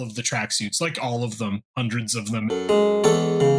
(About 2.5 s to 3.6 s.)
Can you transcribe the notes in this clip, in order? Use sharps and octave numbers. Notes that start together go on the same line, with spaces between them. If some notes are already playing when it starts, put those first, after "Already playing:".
Already playing: F#2 A4
G#3
E2 A4 C#5
C#3